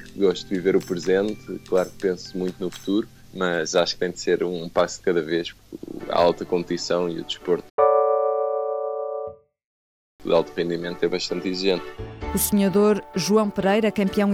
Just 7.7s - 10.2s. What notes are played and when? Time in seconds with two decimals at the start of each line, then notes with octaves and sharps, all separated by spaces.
7.78 A4 C#5 D5 F#5 B5 D6